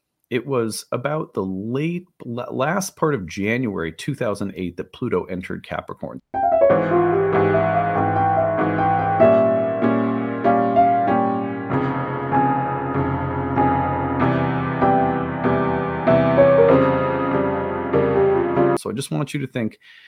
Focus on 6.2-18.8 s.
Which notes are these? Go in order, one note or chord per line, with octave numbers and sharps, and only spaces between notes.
G5
F5
E5
C#5
G#1 G#2 E3 C5
F4
G4
G#1 G#2 E3 G4
E5
F5
G#1 G#2 E3 G5
G5
E5
G#1 G#2 E3
G5
G5
A#2 G3 C#4 E5
A#2 G3 C#4
A#2 G3 C#4 F5
F5
A#2 G3 C#4 G5
F1 F2 C#3
F1 F2 C#3 G#5
F1 F2 C#3
F1 F2 C#3 G#5
E2 C3 E3 G3
E2 C3 E3 G3 G5
E2 C3 E3 G3
E2 C3 E3 G3 E5
C#5
A#4
F2 C#3 G3 C5
F2 C#3 G3
F2 C#3 G3 A#4
G4
F4
C#3 G3 F4